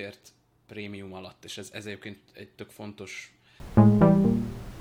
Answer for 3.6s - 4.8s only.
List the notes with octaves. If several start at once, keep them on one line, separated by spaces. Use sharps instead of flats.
A2 G#3
E3 G3
A#2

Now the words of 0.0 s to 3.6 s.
ért prémium alatt, és ez, ez egyébként egy tök fontos